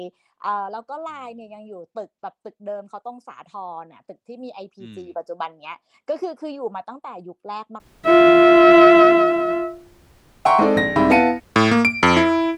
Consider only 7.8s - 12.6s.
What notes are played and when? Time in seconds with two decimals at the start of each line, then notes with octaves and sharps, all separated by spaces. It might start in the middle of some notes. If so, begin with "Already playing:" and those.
8.06 F4 E5
10.45 E5 F#5 G5 A#5 C6 C#6
10.58 G#3 C4 D#4 A4 D5
10.76 A#1 A#6
10.96 C2 G#2 C3 E5 B5
11.10 B3 E4 F5 A5 C#7 D#7
11.56 A2
11.71 A#3
11.85 D7
12.03 F2
12.17 E4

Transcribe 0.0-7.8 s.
เออแล้วก็ไลน์เนี่ยยังอยู่ตึกแบบตึกเดิมเขาต้องสาทรน่ะตึกที่มี IPG อืมปัจจุบันเนี้ย ก็คือคืออยู่มาตั้งแต่ยุคแรก